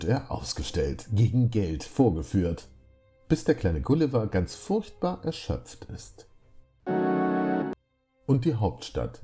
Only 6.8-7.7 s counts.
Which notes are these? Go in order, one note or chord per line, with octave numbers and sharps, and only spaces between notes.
D#3 F#3 A3 C#4 F#4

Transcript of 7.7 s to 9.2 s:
und die Hauptstadt